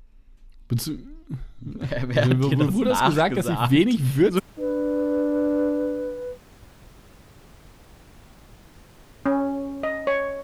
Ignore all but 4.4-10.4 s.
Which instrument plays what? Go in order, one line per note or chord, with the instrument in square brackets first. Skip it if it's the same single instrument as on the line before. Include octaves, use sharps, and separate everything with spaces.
[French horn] D4 [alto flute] B4
[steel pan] C#4
D#5
C#5